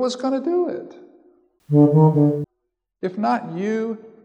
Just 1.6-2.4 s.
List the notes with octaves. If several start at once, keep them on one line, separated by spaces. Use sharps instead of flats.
D3
D#3
D3